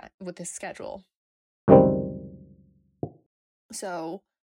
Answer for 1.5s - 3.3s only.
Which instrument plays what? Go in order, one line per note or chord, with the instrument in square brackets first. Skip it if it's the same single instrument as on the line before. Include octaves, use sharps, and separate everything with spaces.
[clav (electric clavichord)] C#2 F#2 C3 D#3 G3 C4